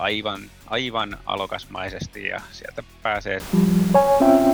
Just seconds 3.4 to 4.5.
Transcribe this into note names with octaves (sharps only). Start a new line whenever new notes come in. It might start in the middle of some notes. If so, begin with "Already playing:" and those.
F3 G3
C#5 G#5
C4 C#4 F4 E5 G5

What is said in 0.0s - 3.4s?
aivan, aivan alokasmaisesti ja sieltä pääsee